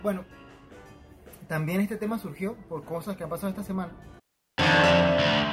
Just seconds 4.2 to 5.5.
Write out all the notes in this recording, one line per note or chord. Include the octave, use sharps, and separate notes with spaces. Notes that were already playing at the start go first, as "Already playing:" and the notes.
F2 D3 D#3 F3
E5
D2